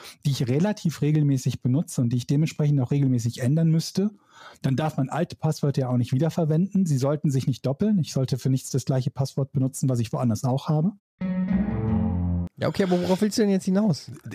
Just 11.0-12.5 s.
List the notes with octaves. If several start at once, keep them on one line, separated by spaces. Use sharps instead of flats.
F#3
C2 G#3
A2 A3
F2